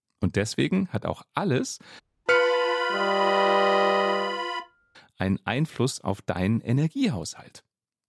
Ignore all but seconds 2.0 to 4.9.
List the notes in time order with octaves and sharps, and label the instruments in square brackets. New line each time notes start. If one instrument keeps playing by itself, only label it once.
[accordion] F4 B5 [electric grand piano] B4 F6 C#7 [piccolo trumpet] A5
[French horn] G3 [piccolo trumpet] D#5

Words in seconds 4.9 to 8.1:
einen Einfluss auf deinen Energiehaushalt.